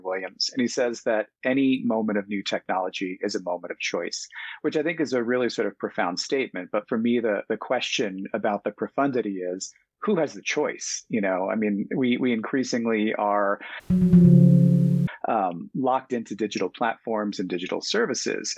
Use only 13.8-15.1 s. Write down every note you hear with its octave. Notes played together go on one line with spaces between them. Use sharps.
F#3
F3
F3
C#3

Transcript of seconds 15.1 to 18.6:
um, locked into digital platforms and digital services.